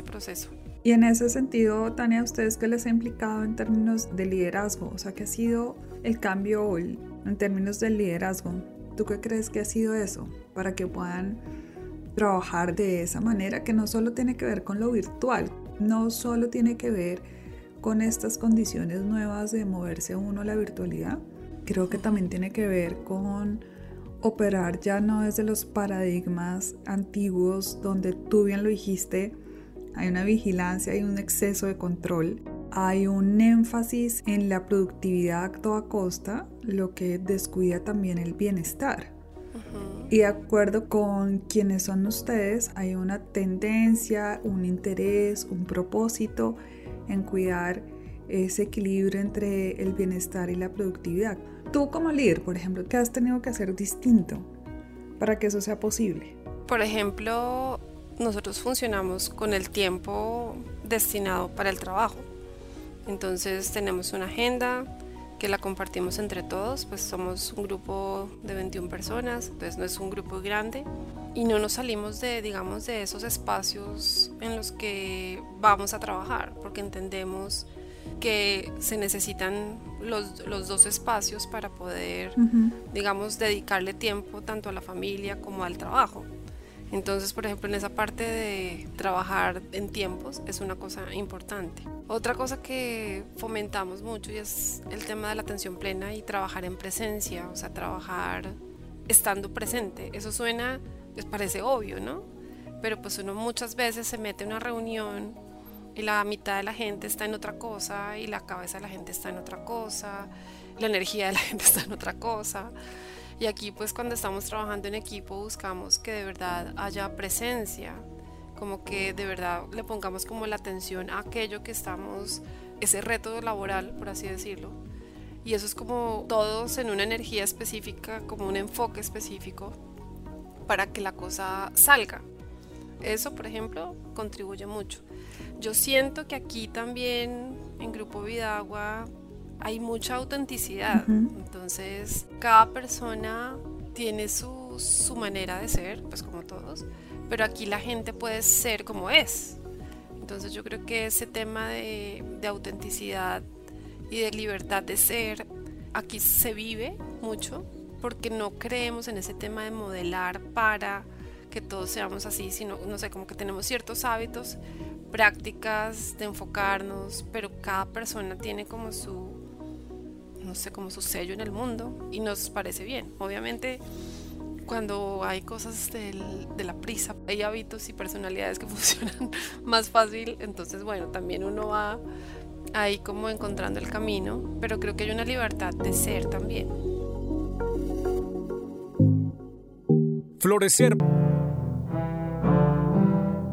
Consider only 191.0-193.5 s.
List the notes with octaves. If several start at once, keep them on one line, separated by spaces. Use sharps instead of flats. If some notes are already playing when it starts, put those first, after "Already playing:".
Already playing: E2 B2 D3 F3
C2 C3 E3
D3 F3
F2 C3 E3 G3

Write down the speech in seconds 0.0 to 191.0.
proceso. Y en ese sentido, Tania, ¿a ustedes qué les ha implicado en términos de liderazgo? O sea, ¿qué ha sido el cambio hoy en términos del liderazgo? ¿Tú qué crees que ha sido eso para que puedan trabajar de esa manera que no solo tiene que ver con lo virtual, no solo tiene que ver con estas condiciones nuevas de moverse uno a la virtualidad, creo que también tiene que ver con operar ya no desde los paradigmas antiguos donde tú bien lo dijiste, hay una vigilancia, hay un exceso de control, hay un énfasis en la productividad a toda costa, lo que descuida también el bienestar. Y de acuerdo con quienes son ustedes, hay una tendencia, un interés, un propósito en cuidar ese equilibrio entre el bienestar y la productividad. Tú como líder, por ejemplo, ¿qué has tenido que hacer distinto para que eso sea posible? Por ejemplo, nosotros funcionamos con el tiempo destinado para el trabajo. Entonces tenemos una agenda que la compartimos entre todos, pues somos un grupo de 21 personas, entonces no es un grupo grande y no nos salimos de, digamos, de esos espacios en los que vamos a trabajar, porque entendemos que se necesitan los, los dos espacios para poder, digamos, dedicarle tiempo tanto a la familia como al trabajo. Entonces, por ejemplo, en esa parte de trabajar en tiempos es una cosa importante. Otra cosa que fomentamos mucho es el tema de la atención plena y trabajar en presencia, o sea, trabajar estando presente. Eso suena, les parece obvio, ¿no? Pero pues uno muchas veces se mete en una reunión y la mitad de la gente está en otra cosa y la cabeza de la gente está en otra cosa, la energía de la gente está en otra cosa. Y aquí pues cuando estamos trabajando en equipo buscamos que de verdad haya presencia, como que de verdad le pongamos como la atención a aquello que estamos, ese reto laboral, por así decirlo. Y eso es como todos en una energía específica, como un enfoque específico para que la cosa salga. Eso, por ejemplo, contribuye mucho. Yo siento que aquí también en Grupo Vidagua hay mucha autenticidad. Entonces, cada persona tiene su, su, manera de ser, pues como todos, pero aquí la gente puede ser como es. Entonces yo creo que ese tema de, de autenticidad y de libertad de ser, aquí se vive mucho, porque no creemos en ese tema de modelar para que todos seamos así, sino, no sé, como que tenemos ciertos hábitos, prácticas de enfocarnos, pero cada persona tiene como su, no sé, como su sello en el mundo y nos parece bien. Obviamente, cuando hay cosas de la prisa, hay hábitos y personalidades que funcionan más fácil, entonces, bueno, también uno va ahí como encontrando el camino, pero creo que hay una libertad de ser también. Florecer